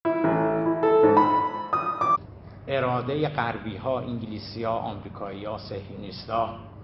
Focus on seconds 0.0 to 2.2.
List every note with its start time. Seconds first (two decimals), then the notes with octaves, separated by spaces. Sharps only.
0.05 E4
0.24 A1
0.66 E4
0.83 A4
1.03 G#2
1.17 B5
1.73 D#6
2.01 D6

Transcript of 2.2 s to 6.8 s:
اراده غربی ها انگلیسی ها آمریکایی ها